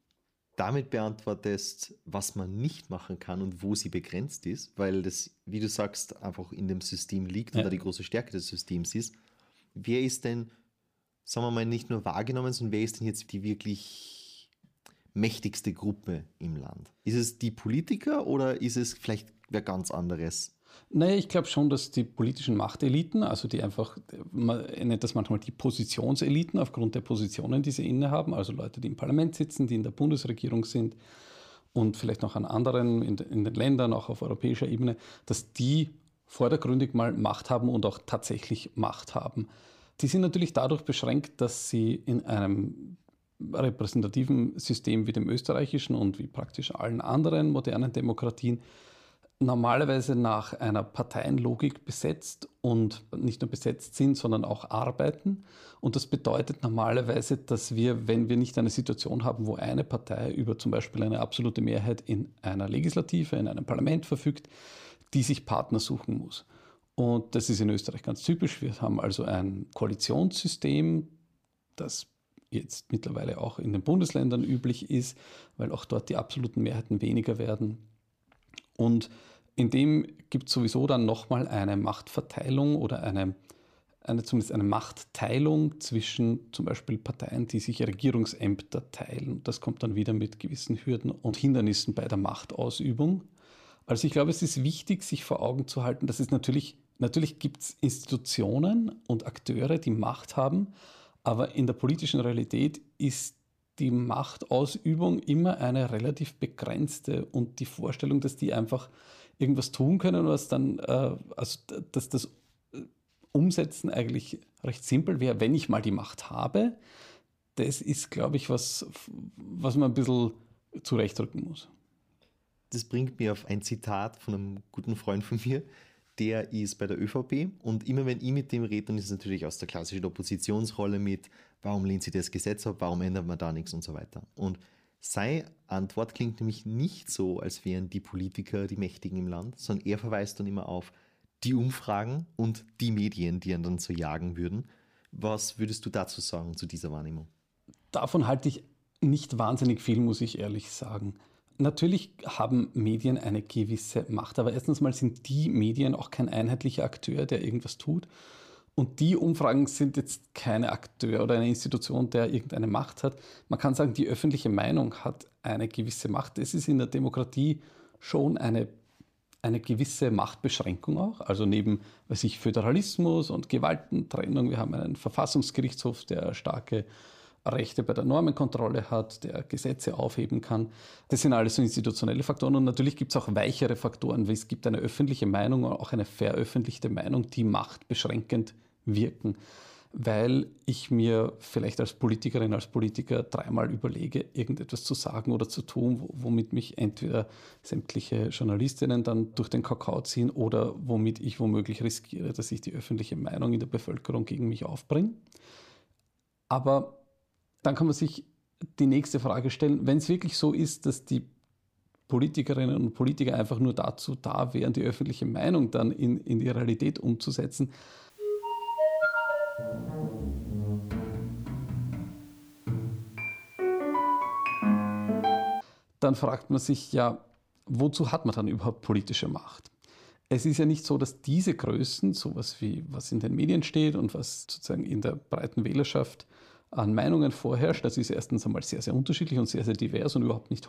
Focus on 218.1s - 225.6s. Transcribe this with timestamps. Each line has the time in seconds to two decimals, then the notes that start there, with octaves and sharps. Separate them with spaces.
218.18 G#4
218.42 A#5
218.59 A#5
218.77 D#5
219.00 F6
219.15 A#5
219.28 D5
219.58 A2
219.72 A#1
219.88 D#3
220.02 A2
220.19 C#2
220.35 A#1
220.50 G#2
220.91 A2
221.14 A#1
221.46 D2 C3
221.68 G2 B2
221.93 D4
222.67 A2
223.18 D7
223.59 F#4
223.80 D4
223.94 B5
224.21 C#6
224.46 D#7
224.62 G#2
225.08 A3
225.24 G5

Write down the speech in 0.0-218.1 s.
damit beantwortest, was man nicht machen kann und wo sie begrenzt ist, weil das, wie du sagst, einfach in dem System liegt ja. und da die große Stärke des Systems ist. Wer ist denn, sagen wir mal, nicht nur wahrgenommen, sondern wer ist denn jetzt die wirklich mächtigste Gruppe im Land? Ist es die Politiker oder ist es vielleicht wer ganz anderes? Naja, ich glaube schon, dass die politischen Machteliten, also die einfach, man nennt das manchmal die Positionseliten aufgrund der Positionen, die sie innehaben, also Leute, die im Parlament sitzen, die in der Bundesregierung sind und vielleicht noch an anderen, in, in den Ländern, auch auf europäischer Ebene, dass die vordergründig mal Macht haben und auch tatsächlich Macht haben. Die sind natürlich dadurch beschränkt, dass sie in einem repräsentativen System wie dem österreichischen und wie praktisch allen anderen modernen Demokratien normalerweise nach einer Parteienlogik besetzt und nicht nur besetzt sind, sondern auch arbeiten. Und das bedeutet normalerweise, dass wir, wenn wir nicht eine Situation haben, wo eine Partei über zum Beispiel eine absolute Mehrheit in einer Legislative, in einem Parlament verfügt, die sich Partner suchen muss. Und das ist in Österreich ganz typisch. Wir haben also ein Koalitionssystem, das jetzt mittlerweile auch in den Bundesländern üblich ist, weil auch dort die absoluten Mehrheiten weniger werden und in dem gibt es sowieso dann nochmal eine Machtverteilung oder eine, eine, zumindest eine Machtteilung zwischen zum Beispiel Parteien, die sich Regierungsämter teilen. Das kommt dann wieder mit gewissen Hürden und Hindernissen bei der Machtausübung. Also ich glaube, es ist wichtig, sich vor Augen zu halten, dass es natürlich, natürlich gibt es Institutionen und Akteure, die Macht haben, aber in der politischen Realität ist die Machtausübung immer eine relativ begrenzte und die Vorstellung, dass die einfach irgendwas tun können, was dann, äh, also dass das Umsetzen eigentlich recht simpel wäre, wenn ich mal die Macht habe. Das ist, glaube ich, was, was man ein bisschen zurechtrücken muss. Das bringt mir auf ein Zitat von einem guten Freund von mir, der ist bei der ÖVP und immer wenn ich mit dem rede, dann ist es natürlich aus der klassischen Oppositionsrolle mit, warum lehnt sie das Gesetz ab, warum ändert man da nichts und so weiter. Und seine Antwort klingt nämlich nicht so, als wären die Politiker die Mächtigen im Land, sondern er verweist dann immer auf die Umfragen und die Medien, die ihn dann so jagen würden. Was würdest du dazu sagen, zu dieser Wahrnehmung? Davon halte ich nicht wahnsinnig viel, muss ich ehrlich sagen. Natürlich haben Medien eine gewisse Macht, aber erstens mal sind die Medien auch kein einheitlicher Akteur, der irgendwas tut. Und die Umfragen sind jetzt keine Akteur oder eine Institution, der irgendeine Macht hat. Man kann sagen, die öffentliche Meinung hat eine gewisse Macht. Es ist in der Demokratie schon eine, eine gewisse Machtbeschränkung auch. Also neben, weiß ich, Föderalismus und Gewaltentrennung. Wir haben einen Verfassungsgerichtshof, der starke Rechte bei der Normenkontrolle hat, der Gesetze aufheben kann. Das sind alles so institutionelle Faktoren. Und natürlich gibt es auch weichere Faktoren, wie es gibt eine öffentliche Meinung und auch eine veröffentlichte Meinung, die machtbeschränkend wirken, weil ich mir vielleicht als Politikerin, als Politiker dreimal überlege, irgendetwas zu sagen oder zu tun, womit mich entweder sämtliche Journalistinnen dann durch den Kakao ziehen oder womit ich womöglich riskiere, dass ich die öffentliche Meinung in der Bevölkerung gegen mich aufbringe. Aber dann kann man sich die nächste Frage stellen, wenn es wirklich so ist, dass die Politikerinnen und Politiker einfach nur dazu da wären, die öffentliche Meinung dann in, in die Realität umzusetzen,